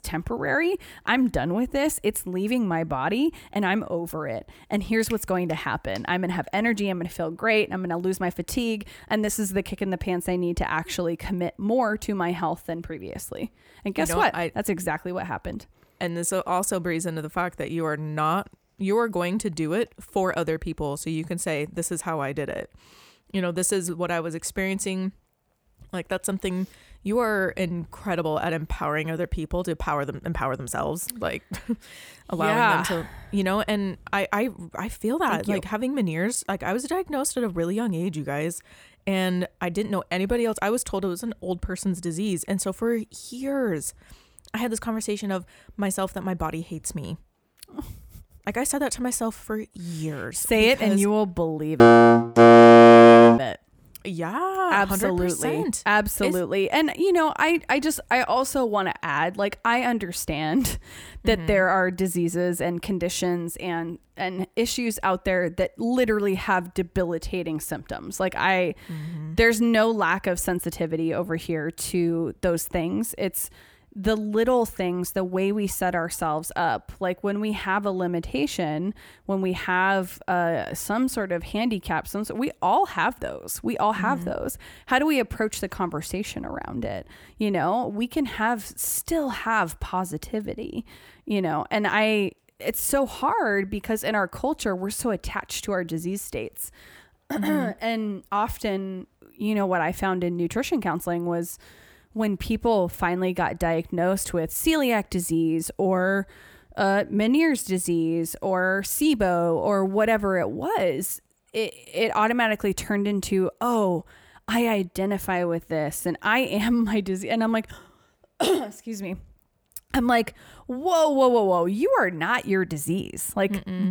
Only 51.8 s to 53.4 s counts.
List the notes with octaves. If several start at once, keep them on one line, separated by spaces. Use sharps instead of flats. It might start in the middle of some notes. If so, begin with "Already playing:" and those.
Already playing: A#2
A#2